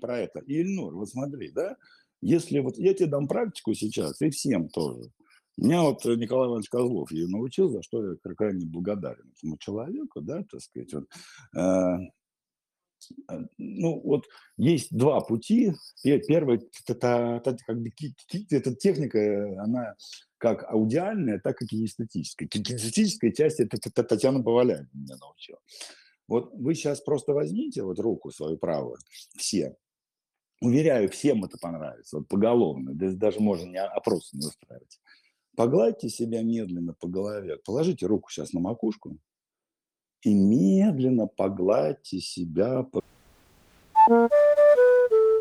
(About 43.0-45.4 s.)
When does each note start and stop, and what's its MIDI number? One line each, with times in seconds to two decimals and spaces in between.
43.96 44.08 81
44.09 44.25 58
44.31 44.53 74
44.56 44.76 74
44.76 45.05 71
45.11 45.36 69